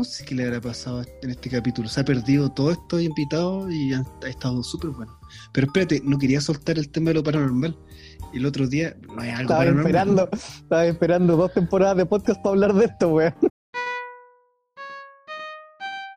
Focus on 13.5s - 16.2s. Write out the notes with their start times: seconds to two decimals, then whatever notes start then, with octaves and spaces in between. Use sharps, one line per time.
13.74 B4
14.78 C#5
15.28 D#5
15.81 G5